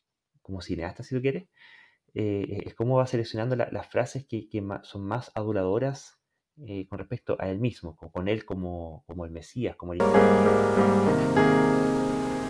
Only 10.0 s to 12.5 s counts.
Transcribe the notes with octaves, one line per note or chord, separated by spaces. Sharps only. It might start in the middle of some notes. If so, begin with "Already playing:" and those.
Already playing: G#2 G3 A#3 A#4 C#5
G#2 G3 A#3 G#4
G#2 G3 A#3
G#2 G3 A#3
C3 D#3 A#3
C3 D#3 A#3 G#4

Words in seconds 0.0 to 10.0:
como cineasta, si tú quieres, eh, es cómo va seleccionando la- las frases que, que son más aduladoras eh, con respecto a él mismo, co- con él como, como el Mesías, como el